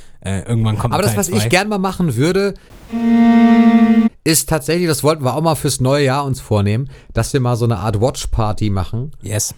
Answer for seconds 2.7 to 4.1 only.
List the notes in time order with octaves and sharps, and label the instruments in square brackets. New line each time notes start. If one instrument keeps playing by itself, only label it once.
[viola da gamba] A3 A#3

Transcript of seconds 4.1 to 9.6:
ist tatsächlich, das wollten wir auch mal fürs neue Jahr uns vornehmen, dass wir mal so eine Art Watch-Party machen, Yes.